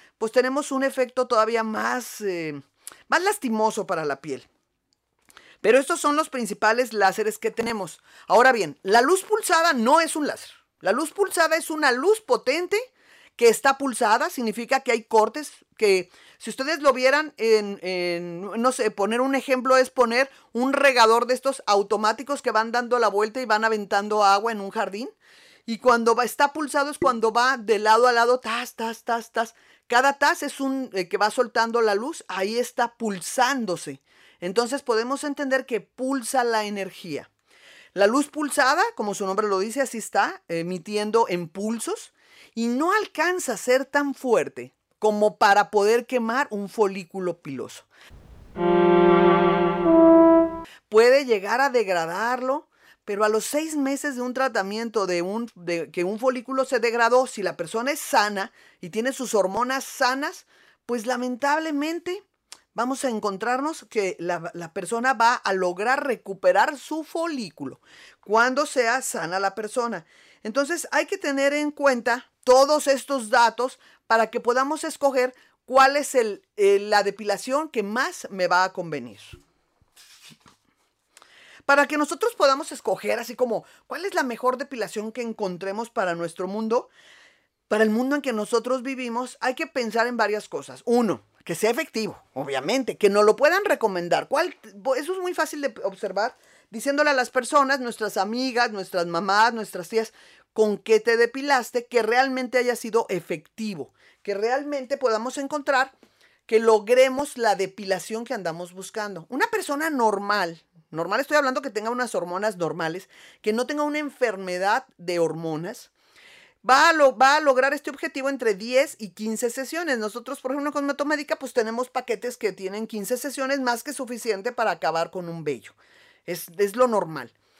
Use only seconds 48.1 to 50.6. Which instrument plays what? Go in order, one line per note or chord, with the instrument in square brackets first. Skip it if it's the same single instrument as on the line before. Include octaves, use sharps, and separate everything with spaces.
[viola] F3 G3
[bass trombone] E4